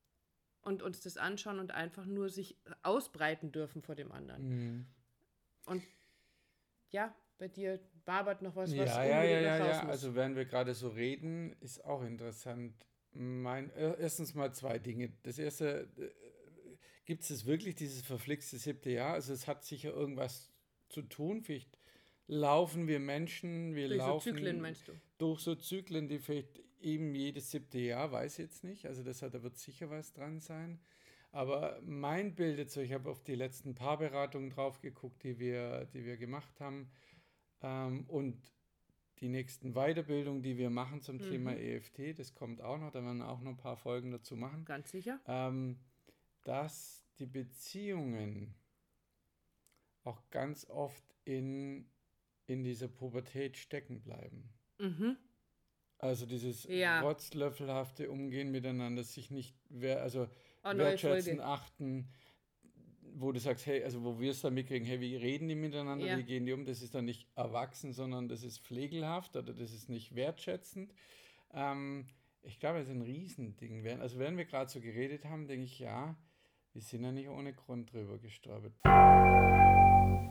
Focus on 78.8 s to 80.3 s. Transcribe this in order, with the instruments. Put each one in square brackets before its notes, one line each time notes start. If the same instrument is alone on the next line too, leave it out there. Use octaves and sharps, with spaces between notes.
[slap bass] F#1 [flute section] G5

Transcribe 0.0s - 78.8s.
und uns das anschauen und einfach nur sich ausbreiten dürfen vor dem anderen. Mhm. Und ja, bei dir wabert noch was, was ja, ja, ja, ja, ja. Also während wir gerade so reden, ist auch interessant. Mein, äh, erstens mal zwei Dinge. Das erste, äh, gibt es wirklich dieses verflixte siebte Jahr? Also es hat sicher irgendwas zu tun. Vielleicht laufen wir Menschen, wir durch laufen so Zyklen, meinst du? durch so Zyklen, die vielleicht eben jedes siebte Jahr, weiß ich jetzt nicht. Also das hat, da wird sicher was dran sein. Aber mein Bild jetzt, ich habe auf die letzten Paarberatungen drauf geguckt, die wir, die wir gemacht haben. Ähm, und die nächsten Weiterbildungen, die wir machen zum mhm. Thema EFT, das kommt auch noch, da werden wir auch noch ein paar Folgen dazu machen. Ganz sicher. Ähm, dass die Beziehungen auch ganz oft in, in dieser Pubertät stecken bleiben. Mhm. Also dieses ja. rotzlöffelhafte Umgehen miteinander, sich nicht, also oh, wertschätzen, achten, wo du sagst, hey, also wo wir es dann mitkriegen, hey, wie reden die miteinander, ja. wie gehen die um, das ist dann nicht erwachsen, sondern das ist pflegelhaft oder das ist nicht wertschätzend. Ähm, ich glaube, das ist ein Riesending. Also während wir gerade so geredet haben, denke ich, ja, wir sind ja nicht ohne Grund drüber gestolpert.